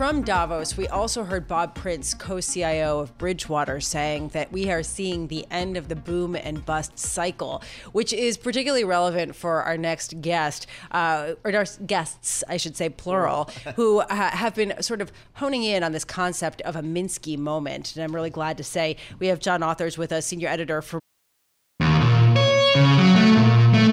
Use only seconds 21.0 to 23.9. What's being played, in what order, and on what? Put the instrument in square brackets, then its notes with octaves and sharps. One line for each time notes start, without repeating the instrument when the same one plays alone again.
[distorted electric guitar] D#2
A#2
C#5
C#3
F#3
A3
A#2
A3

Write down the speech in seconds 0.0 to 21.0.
From Davos, we also heard Bob Prince, co CIO of Bridgewater, saying that we are seeing the end of the boom and bust cycle, which is particularly relevant for our next guest, uh, or our guests, I should say, plural, who uh, have been sort of honing in on this concept of a Minsky moment. And I'm really glad to say we have John Authers with us, senior editor for